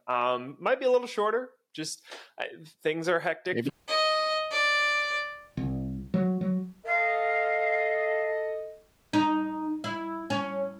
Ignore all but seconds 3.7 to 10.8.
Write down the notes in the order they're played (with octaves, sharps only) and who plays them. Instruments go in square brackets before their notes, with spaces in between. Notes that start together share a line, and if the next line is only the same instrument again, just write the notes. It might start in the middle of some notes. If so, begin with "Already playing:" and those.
[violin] D#5
D5
[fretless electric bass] C2
F#3
F#3
[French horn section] A4 D#5 [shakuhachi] F5
[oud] D#4
E4
C#4